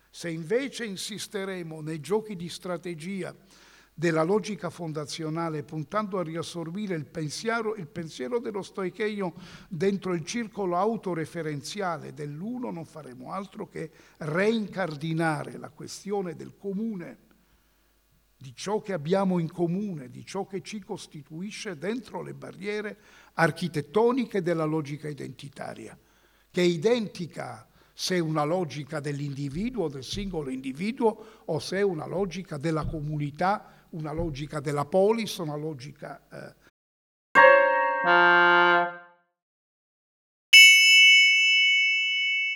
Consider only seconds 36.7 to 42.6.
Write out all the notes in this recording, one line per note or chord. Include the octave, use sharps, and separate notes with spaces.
C5 C#5 A#5
F3
C#7 E7 F#7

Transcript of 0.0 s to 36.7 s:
Se invece insisteremo nei giochi di strategia della logica fondazionale, puntando a riassorbire il pensiero, il pensiero dello stoicheio dentro il circolo autoreferenziale dell'uno, non faremo altro che reincardinare la questione del comune di ciò che abbiamo in comune, di ciò che ci costituisce dentro le barriere architettoniche della logica identitaria, che è identica se è una logica dell'individuo, del singolo individuo, o se è una logica della comunità, una logica della polis, una logica eh,